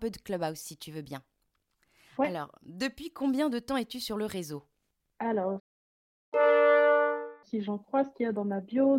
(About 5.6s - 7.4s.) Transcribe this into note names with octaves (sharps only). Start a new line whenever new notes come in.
D4 A#4 D5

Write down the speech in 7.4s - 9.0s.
si j'en crois ce qu'il y a dans ma bio,